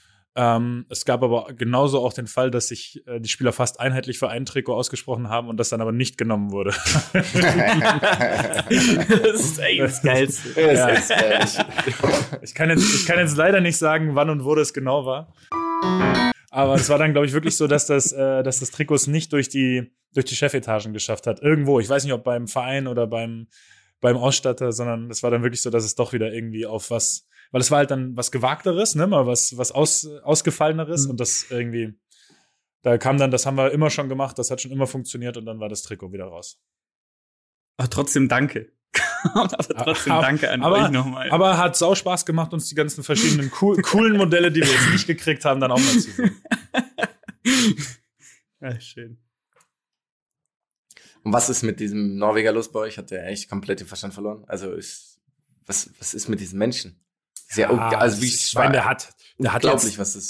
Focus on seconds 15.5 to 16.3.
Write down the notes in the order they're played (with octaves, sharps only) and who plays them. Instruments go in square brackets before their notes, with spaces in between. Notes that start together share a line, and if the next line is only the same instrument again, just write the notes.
[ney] E4 [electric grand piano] B5 D6
[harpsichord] F#3
[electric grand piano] D2 G#2 C3 [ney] D#5
[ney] B3 [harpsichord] D#4 E4 B4 [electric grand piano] A#6 C#7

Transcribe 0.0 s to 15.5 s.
Ähm, es gab aber genauso auch den Fall, dass sich äh, die Spieler fast einheitlich für ein Trikot ausgesprochen haben und das dann aber nicht genommen wurde. das ist eigentlich das Geilste. Ja, ist echt ehrlich. Ich kann, jetzt, ich kann jetzt leider nicht sagen, wann und wo das genau war.